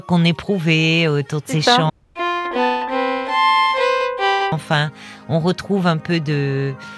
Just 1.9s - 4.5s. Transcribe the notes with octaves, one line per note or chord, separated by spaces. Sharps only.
F4
B3 A5
C4 B4
A5 C6
B4 C5
G4 B5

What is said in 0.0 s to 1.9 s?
qu'on éprouvait autour de ces chants.